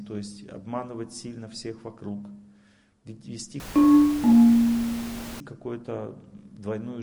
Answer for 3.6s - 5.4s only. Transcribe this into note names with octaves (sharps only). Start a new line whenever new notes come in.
D4
A#3